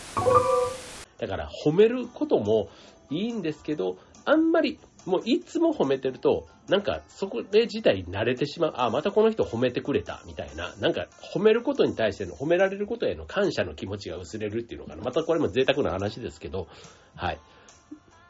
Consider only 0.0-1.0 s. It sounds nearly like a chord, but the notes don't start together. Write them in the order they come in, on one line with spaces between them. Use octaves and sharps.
C#6 F#5 C5 B4 D6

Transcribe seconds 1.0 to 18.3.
だから褒めることもいいんですけど、あんまり、もういつも褒めてると、なんかそこで自体慣れてしまう。あ、またこの人褒めてくれた、みたいな。なんか褒めることに対しての、褒められることへの感謝の気持ちが薄れるっていうのかな。またこれも贅沢な話ですけど、はい。